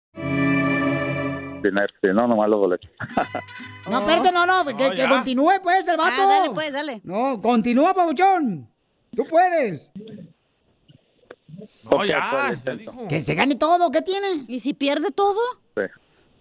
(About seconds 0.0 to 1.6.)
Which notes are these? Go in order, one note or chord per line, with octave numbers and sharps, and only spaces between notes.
F2 C#3 E4 D5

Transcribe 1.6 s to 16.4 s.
dinero. Si no, nomás los boletos. No, espérate, no, no, que, que continúe pues el vato. Ah, dale, pues, dale. No, continúa, Pabuchón. Tú puedes. Ok, ya, pues, ya dijo. Que se gane todo, ¿qué tiene? ¿Y si pierde todo?